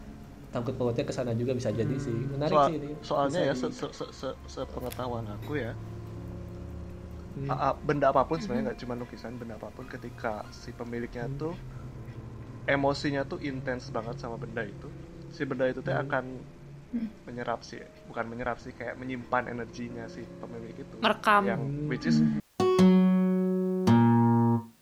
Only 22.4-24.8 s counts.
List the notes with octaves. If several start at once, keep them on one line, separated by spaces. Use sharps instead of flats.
F#4
F#3
A#2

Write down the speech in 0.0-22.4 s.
takut pautnya ke sana juga bisa jadi sih. Menarik Soal- sih ini. soalnya Bisa ya di- se, se, se, se, sepengetahuan aku ya. Hmm. a- a- benda apa pun sebenarnya nggak cuma lukisan benda apa pun ketika si pemiliknya tuh emosinya tuh intens banget sama benda itu si benda itu tuh akan menyerap sih bukan menyerap sih kayak menyimpan energinya si pemilik itu Merekam. yang which is